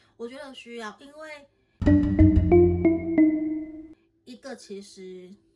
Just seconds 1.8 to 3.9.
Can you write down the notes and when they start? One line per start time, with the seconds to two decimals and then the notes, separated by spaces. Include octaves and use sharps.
1.82 F2
1.86 F#2 D4
2.03 G2
2.19 F#2 D#4
2.36 F2
2.52 F4
2.85 E4
3.18 D#4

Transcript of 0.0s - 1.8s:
我觉得需要，因为